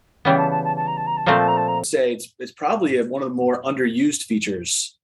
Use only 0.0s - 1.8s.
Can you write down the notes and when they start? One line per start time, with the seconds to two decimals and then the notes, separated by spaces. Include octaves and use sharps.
0.25 C#3 E3 G3 B3 G5
0.37 A5
0.50 A5
0.64 A5
0.76 A5
0.87 A#5
0.97 A5
1.06 A#5
1.17 A5
1.26 A#2 F3 A3 C4 A#5
1.37 A5
1.47 A#5
1.57 A5
1.67 A#5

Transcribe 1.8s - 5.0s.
say it's it's probably one of the more underused features